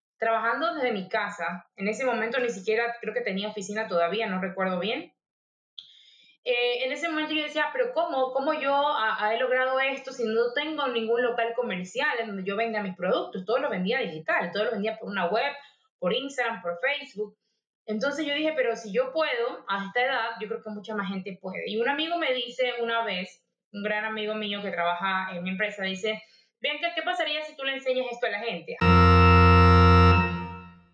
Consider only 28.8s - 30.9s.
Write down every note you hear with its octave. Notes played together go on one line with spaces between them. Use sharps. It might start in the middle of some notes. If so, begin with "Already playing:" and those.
F2 A#4 E6